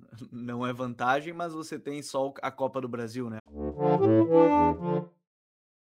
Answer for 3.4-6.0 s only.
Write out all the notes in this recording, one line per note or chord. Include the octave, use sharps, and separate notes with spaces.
D2
D3 F3
A2 G4
E4
E3
D4
E2
D3 F3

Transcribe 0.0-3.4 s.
Não é vantagem, mas você tem só a Copa do Brasil, né?